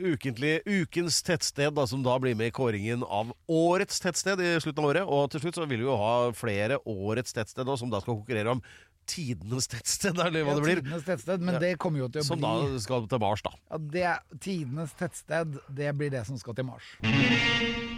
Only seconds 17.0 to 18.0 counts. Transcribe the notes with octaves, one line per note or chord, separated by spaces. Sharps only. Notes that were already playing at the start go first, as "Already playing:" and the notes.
A2
C#3
B3
A#3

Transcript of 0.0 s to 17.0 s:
ukentlig ukens tettsted, som da blir med i kåringen av årets tettsted i slutten av året. Og til slutt så vil vi jo ha flere årets tettsted, nå, som da skal konkurrere om tidenes tettsted, eller hva det blir. Tidenes tettsted, men det kommer jo til å Som bli da skal til Mars, da. ja, det, Tidenes tettsted, det blir det som skal til Mars.